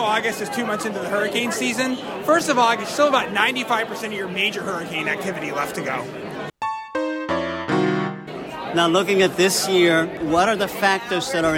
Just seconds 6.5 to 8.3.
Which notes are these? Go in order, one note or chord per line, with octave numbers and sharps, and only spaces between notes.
A5 C#6
D#4 C5
F2 E4 C#5 D5
C3 D#3 G3 F4 F#4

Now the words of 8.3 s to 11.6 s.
Now, looking at this year, what are the factors that are